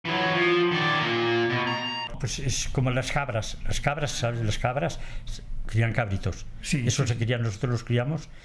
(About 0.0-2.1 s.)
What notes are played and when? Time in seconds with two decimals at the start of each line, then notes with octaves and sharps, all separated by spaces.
0.05 E3 F#3
0.34 F3
0.71 D#3 D5
1.00 A#2 A#4
1.50 B2
1.67 A#5